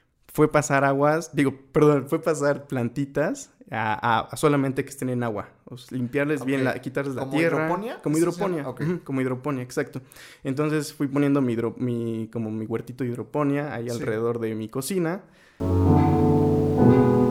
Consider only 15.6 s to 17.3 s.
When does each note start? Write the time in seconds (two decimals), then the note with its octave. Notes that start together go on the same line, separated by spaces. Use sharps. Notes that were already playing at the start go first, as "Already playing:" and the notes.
Already playing: F#2 E3 A3 C#4
15.85 E2 D3 A3
16.78 B2 G#3 B3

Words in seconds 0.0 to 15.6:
fue pasar aguas, digo, perdón, fue pasar plantitas a, solamente que estén en agua. limpiarles bien, la, quitarles la tierra. Hidroponía? Como hidroponía? como hidroponía, exacto. Entonces fui poniendo mi, mi como mi huertito de hidroponía ahí alrededor de mi cocina.